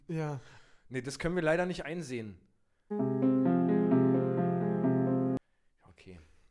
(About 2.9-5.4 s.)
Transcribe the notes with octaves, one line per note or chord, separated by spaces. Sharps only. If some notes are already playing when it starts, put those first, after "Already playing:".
Already playing: G#3
C3
C4
F3
G#3
C3
C4
F3
G#3
C3
C4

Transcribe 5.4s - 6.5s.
Okay.